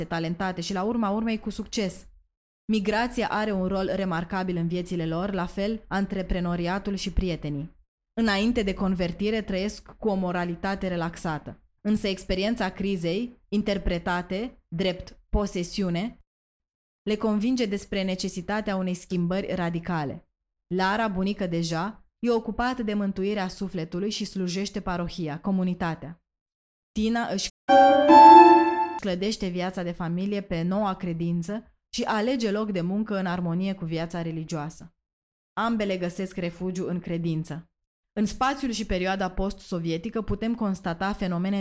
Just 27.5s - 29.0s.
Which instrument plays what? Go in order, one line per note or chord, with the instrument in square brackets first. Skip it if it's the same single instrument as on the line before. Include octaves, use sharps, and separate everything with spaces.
[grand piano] C#4 [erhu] G5
[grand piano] D4
[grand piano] E4 [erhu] A5
[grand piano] F4